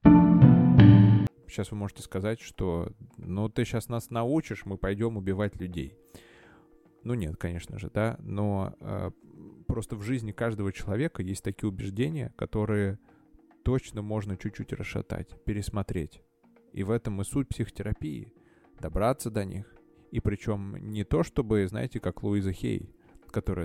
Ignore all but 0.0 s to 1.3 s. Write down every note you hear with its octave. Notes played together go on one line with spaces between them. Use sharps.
C3 F3 A3 D4
C3 F3 B3
A2 G3 B3 D4